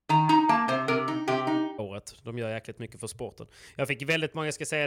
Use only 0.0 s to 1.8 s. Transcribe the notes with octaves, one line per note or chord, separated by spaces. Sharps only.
D#3 A#5
D#4 A#5
A#3 A5
C3 C5
C3 A#4
D#4
C3 G4
D#4